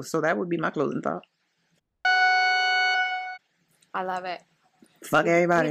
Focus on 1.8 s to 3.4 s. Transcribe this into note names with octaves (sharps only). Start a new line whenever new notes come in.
F#5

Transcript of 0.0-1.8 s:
So that would be my closing thought.